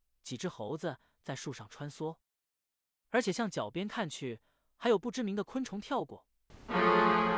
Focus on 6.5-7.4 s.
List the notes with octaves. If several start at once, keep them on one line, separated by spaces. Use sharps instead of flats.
F3 F#3 A3 G#4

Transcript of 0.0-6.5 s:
几只猴子在树上穿梭，而且向脚边看去，还有不知名的昆虫跳过。